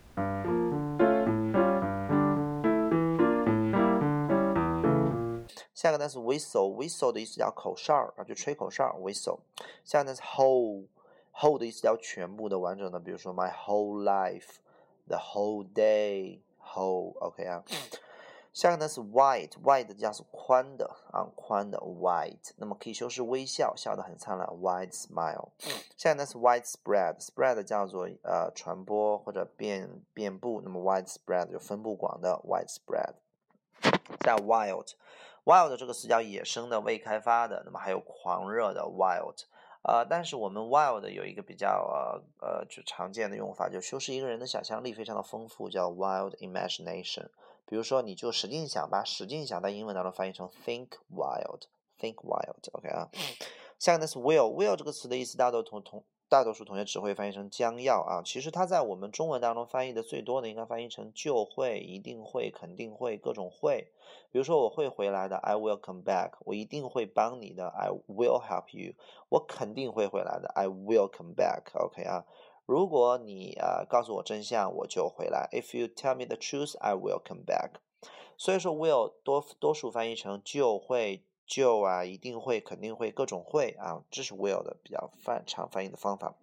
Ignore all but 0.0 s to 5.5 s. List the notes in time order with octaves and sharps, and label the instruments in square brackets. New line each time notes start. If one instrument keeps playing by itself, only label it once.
[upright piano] G2
F3 A#3
D3
A3 C#4 F4
A2
G3 C#4 F4
G2
D3 G3 D4
D3
A3 E4
E3
A#3 D4 F4
A2
G3 A#3 E4
D3
G3 C#4 E4
E2
C#3 E3 A3
A#2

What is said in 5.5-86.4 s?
下一个单词 whistle，whistle 的意思叫口哨啊，就吹口哨 whistle。下一个单词 whole，whole 的意思叫全部的、完整的，比如说 my whole life，the whole day，whole，OK 啊。下个呢是 wide，wide 的叫是宽的啊，宽的 wide，那么可以修饰微笑，笑得很灿烂，wide smile。下个呢是 widespread，spread 叫做呃传播或者遍遍布，那么 widespread 就分布广的 widespread。在 wild，wild 这个词叫野生的、未开发的，那么还有狂热的 wild。呃，但是我们 wild 有一个比较呃呃就常见的用法，就修饰一个人的想象力非常的丰富，叫 wild imagination。比如说，你就使劲想吧，使劲想，在英文当中翻译成 think wild，think wild，OK 啊。下个呢是 will，will 这个词的意思，大家都同同大多数同学只会翻译成将要啊，其实它在我们中文当中翻译的最多的应该翻译成就会、一定会、肯定会、各种会。比如说我会回来的，I will come back，我一定会帮你的，I will help you，我肯定会回来的，I will come back，OK 啊。如果你啊告诉我真相，我就回来，If you tell me the truth，I will come back。所以说 will 多多数翻译成就会。就啊，一定会，肯定会，各种会啊，这是 will 的比较泛常翻译的方法。